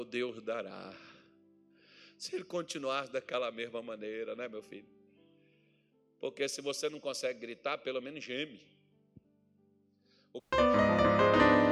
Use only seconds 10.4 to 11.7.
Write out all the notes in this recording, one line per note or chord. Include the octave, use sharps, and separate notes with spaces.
C5
B3 D5
G#2 D#5
F3
D5
G#2
G#3 C5
B3 D#4
D4
B3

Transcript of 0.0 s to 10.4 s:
Deus dará. Se ele continuasse daquela mesma maneira, né, meu filho? Porque se você não consegue gritar, pelo menos geme. O